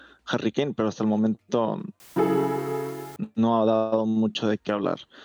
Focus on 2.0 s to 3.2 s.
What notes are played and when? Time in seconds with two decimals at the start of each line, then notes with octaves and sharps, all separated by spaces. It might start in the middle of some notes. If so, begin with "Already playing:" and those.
2.16 C#3 F#3 E4 G#4 A4